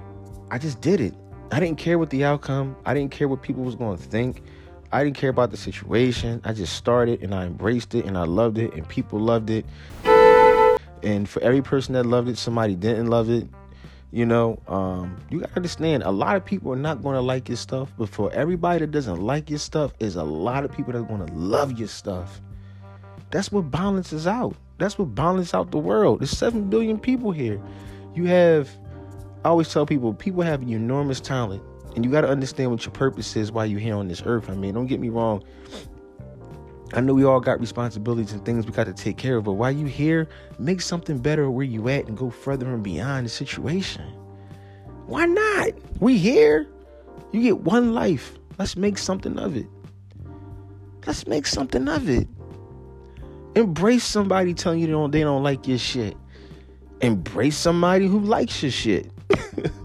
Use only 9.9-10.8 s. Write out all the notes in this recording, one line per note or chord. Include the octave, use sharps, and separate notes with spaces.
A4 B4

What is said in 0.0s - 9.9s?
I just did it. I didn't care what the outcome. I didn't care what people was going to think. I didn't care about the situation. I just started and I embraced it and I loved it and people loved it.